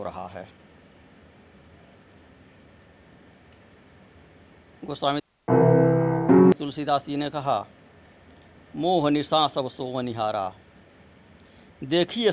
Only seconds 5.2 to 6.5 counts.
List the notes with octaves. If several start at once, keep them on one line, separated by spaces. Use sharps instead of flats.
C2 C3 E3
C#3 F#3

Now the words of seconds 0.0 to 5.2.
रहा है। गोस्वामी